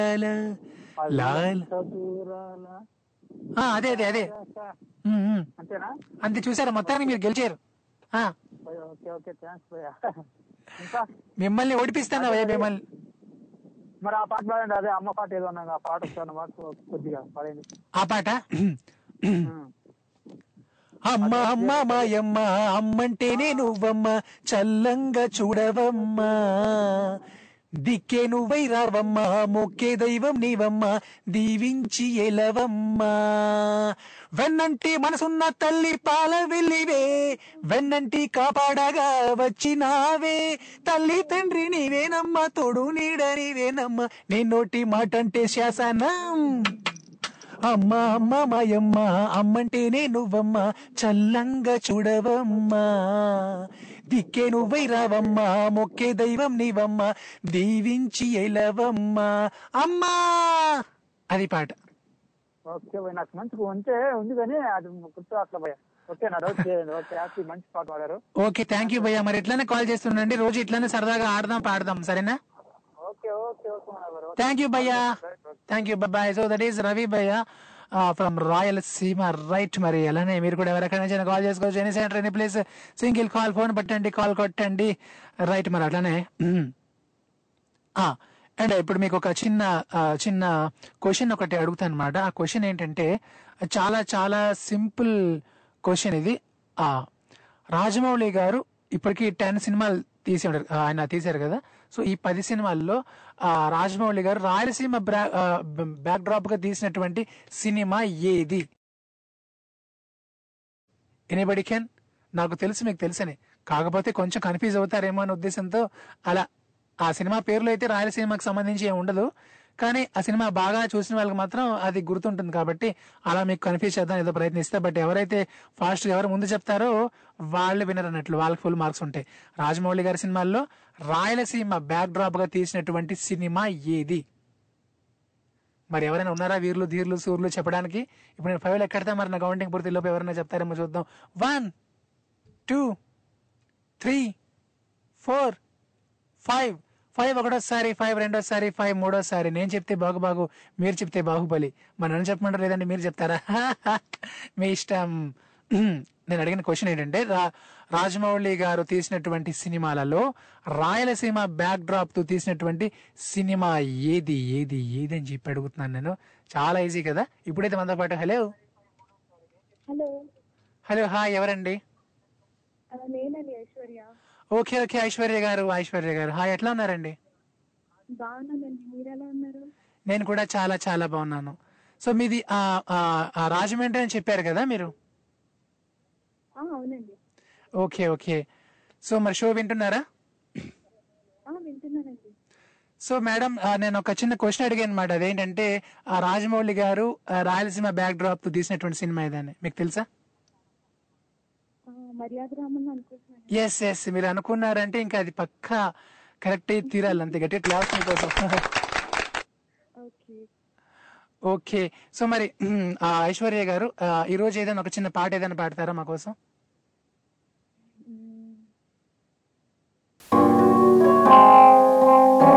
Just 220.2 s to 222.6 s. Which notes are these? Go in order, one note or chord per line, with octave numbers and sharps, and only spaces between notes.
G2 A#2 D3 C#6
F#4
E4 C#5
G#3 C4 A4 G5
C4
E3 G3 C#4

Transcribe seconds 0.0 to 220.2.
అదే అదే అదే. అంతే చూసారా మొత్తానికి మీరు గెలిచారు. ఓకే ఓకే థ్యాంక్స్ భయ్యా. ఇంకా? మిమ్మల్ని ఓడిపిస్తాను భయ్య మిమ్మల్ని? మరి ఆ పాట పాడండి అదే అమ్మ పాట ఏదో అన్నా ఆ పాట వస్తాను మాకు కొద్దిగా పాడండి. ఆ పాట? అమ్మ అమ్మ మాయమ్మ అమ్మంటేనే నువ్వమ్మ చల్లంగా చూడవమ్మా. దిక్కే నువ్వై రావమ్మ మొక్కే దైవం నీవమ్మ దీవించి ఎలవమ్మ. వెన్నంటి మనసున్న తల్లి పాల వెళ్ళివే వెన్నంటి కాపాడగా వచ్చినావే. తల్లి తండ్రి నీవేనమ్మ తోడు నీడ నీవేనమ్మ. నీ నోటి మాట శాసనం అమ్మ అమ్మ మాయమ్మ అమ్మంటేనే నువ్వమ్మ చల్లంగా చూడవమ్మా. దిక్కే నువ్వై రావమ్మా మొక్కే దైవం నీవమ్మ దీవించి ఎలవమ్మా. అమ్మా! అది పాట. ఓకే నాకు మంచిగా ఉంటే ఉంది కానీ అది గుర్తు భయ్య. ఓకే థ్యాంక్ యూ భయ్య. మరి ఇట్లానే కాల్ చేస్తుండండి. రోజు ఇట్లానే సరదాగా ఆడదాం పాడదాం. సరేనా? థ్యాంక్ యూ భయ్యా thank you bye so that is Ravi భయ్య ఫ్రమ్ రాయల్ సీమ రైట్ మరి అలానే మీరు కూడా ఎవరికైనా చిన్న కాల్ చేసుకోవచ్చు. Any centre any place single call phone పట్టండి కాల్ కొట్టండి. రైట్ మరి అట్లానే అండ్ ఇప్పుడు మీకు ఒక చిన్న చిన్న క్వశ్చన్ ఒకటి అడుగుతాను అనమాట ఆ క్వశ్చన్ ఏంటంటే చాలా చాలా సింపుల్ క్వశ్చన్ ఇది. ఆ రాజమౌళి గారు ఇప్పటికీ టెన్ సినిమాలు తీసి ఉంటారు ఆయన తీశారు కదా. సో ఈ పది సినిమాల్లో ఆ రాజమౌళి గారు రాయలసీమ బ్యాక్ డ్రాప్గా తీసినటువంటి సినిమా ఏది? ఎనీబడి కెన్ నాకు తెలుసు మీకు తెలుసని. కాకపోతే కొంచెం కన్ఫ్యూజ్ అవుతారేమో అనే ఉద్దేశంతో అలా ఆ సినిమా పేర్లు అయితే రాయలసీమకు సంబంధించి ఏమి ఉండదు. కానీ ఆ సినిమా బాగా చూసిన వాళ్ళకి మాత్రం అది గుర్తుంటుంది కాబట్టి అలా మీకు కన్ఫ్యూజ్ చేద్దాం ఏదో ప్రయత్నిస్తే. బట్ ఎవరైతే ఫాస్ట్ ఎవరు ముందు చెప్తారో వాళ్ళు వినరు అన్నట్లు. వాళ్ళకి ఫుల్ మార్క్స్ ఉంటాయి. రాజమౌళి గారి సినిమాల్లో రాయలసీమ బ్యాక్ డ్రాప్గా తీసినటువంటి సినిమా ఏది? మరి ఎవరైనా ఉన్నారా వీర్లు ధీర్లు సూర్లు చెప్పడానికి? ఇప్పుడు నేను ఫైవ్ ఎక్కడతా మరి నా కౌంటింగ్ పూర్తి లోపు ఎవరైనా చెప్తారేమో చూద్దాం. One two three four five. Five ఒకటోసారి ఫైవ్ రెండోసారి ఫైవ్ మూడోసారి. నేను చెప్తే బాగు బాగు మీరు చెప్తే బాహుబలి. మరి నన్ను చెప్పమంటారు లేదంటే మీరు చెప్తారా? మీ ఇష్టం. నేను అడిగిన క్వశ్చన్ ఏంటంటే రా- రాజమౌళి గారు తీసినటువంటి సినిమాలలో రాయలసీమ బ్యాక్ డ్రాప్తో తీసినటువంటి సినిమా ఏది ఏది ఏది అని చెప్పి అడుగుతున్నాను నేను. చాలా ఈజీ కదా? ఇప్పుడైతే మనతో పాటు హలో. హలో. హలో హాయ్ ఎవరండి? ఓకే ఓకే ఐశ్వర్య గారు ఐశ్వర్య గారు. హాయ్ ఎట్లా ఉన్నారండి? బాగున్నానండి. మీరు ఎలా ఉన్నారు? నేను కూడా చాలా చాలా బాగున్నాను. సో మీది రాజమండ్రి అని చెప్పారు కదా మీరు? అవునండి. Okay okay. సో మరి షో వింటున్నారా? వింటున్నానండి. సో మేడం నేను ఒక చిన్న క్వశ్చన్ అడిగాను అనమాట అదేంటంటే ఆ రాజమౌళి గారు రాయలసీమ బ్యాక్ డ్రాప్ తీసినటువంటి సినిమా ఏదని. మీకు తెలుసా? మర్యాద రామన్ ఎస్ ఎస్ మీరు అనుకున్నారంటే ఇంకా అది పక్కా కరెక్ట్ అయి తీరాలి అంతే గట్టి క్లాస్ మీకోసం ఓకే సో మరి ఐశ్వర్య గారు ఈ రోజు ఏదైనా ఒక చిన్న పాట ఏదైనా పాడతారా మా కోసం?